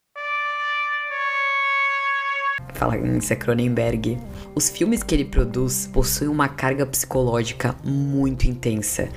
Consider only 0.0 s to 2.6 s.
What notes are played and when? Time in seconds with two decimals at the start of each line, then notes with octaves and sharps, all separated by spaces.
0.16 D5
1.11 C#5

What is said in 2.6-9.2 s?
e fala, hum, isso é Cronenberg. Os filmes que ele produz possuem uma carga psicológica muito intensa.